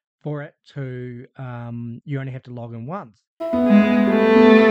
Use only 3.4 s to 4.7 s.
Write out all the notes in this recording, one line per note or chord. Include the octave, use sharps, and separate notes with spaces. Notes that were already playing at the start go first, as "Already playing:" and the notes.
Already playing: E4
B3
G#3
B3
G3 A3
B3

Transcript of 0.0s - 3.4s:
for it to um, you only have to log in once,